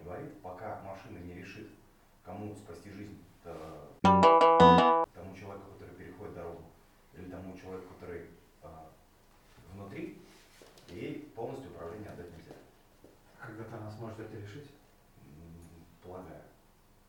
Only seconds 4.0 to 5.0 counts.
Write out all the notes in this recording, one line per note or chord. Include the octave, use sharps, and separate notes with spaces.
F#2 G3
E3
E3
F2 B3
E3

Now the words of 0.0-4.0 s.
говорит, пока машина не решит, кому спасти жизнь, то-